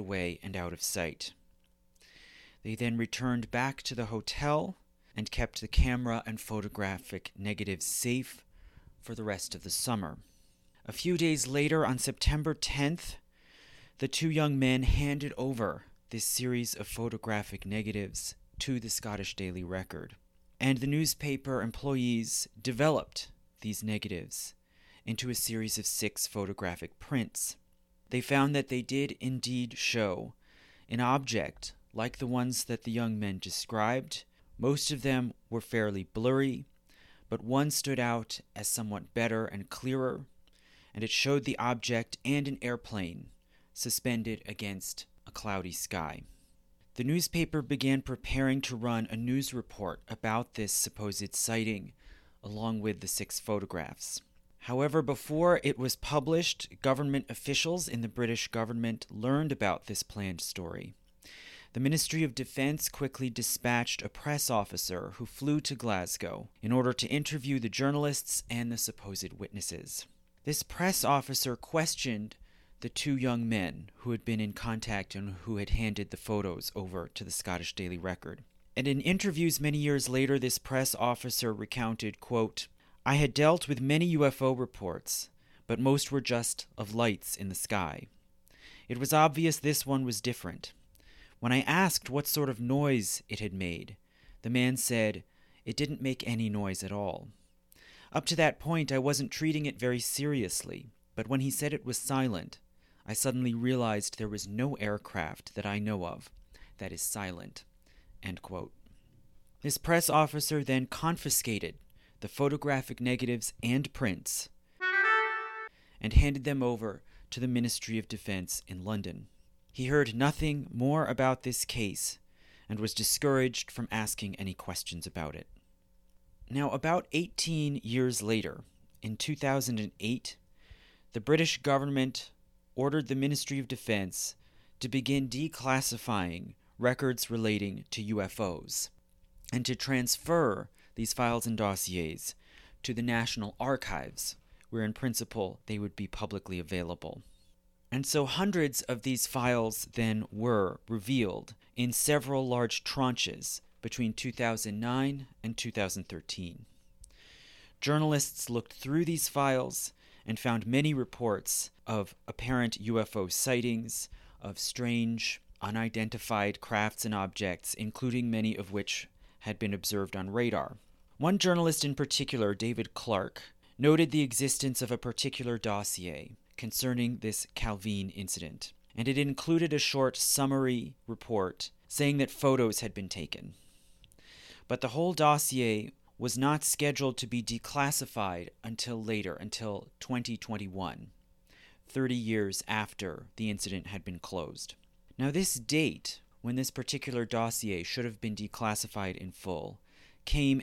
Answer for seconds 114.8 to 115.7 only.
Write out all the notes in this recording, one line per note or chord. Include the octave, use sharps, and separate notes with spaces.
F#4
G4
A4